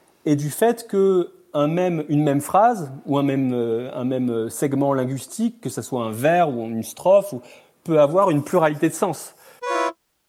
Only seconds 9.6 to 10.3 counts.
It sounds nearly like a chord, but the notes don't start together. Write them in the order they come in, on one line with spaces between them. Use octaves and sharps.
B4 C#5 F4 E4